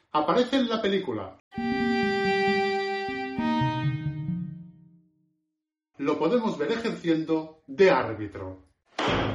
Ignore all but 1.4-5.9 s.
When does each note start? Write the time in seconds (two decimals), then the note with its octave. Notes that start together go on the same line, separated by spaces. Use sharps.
1.58 A#3 G4
1.72 C4
1.80 A#3
2.03 G#3
2.25 G3
2.47 G#3
3.08 C4
3.38 A#3 D#4
3.61 C3
3.83 D3
4.05 D3
4.28 F3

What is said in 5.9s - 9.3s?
Lo podemos ver ejerciendo de árbitro.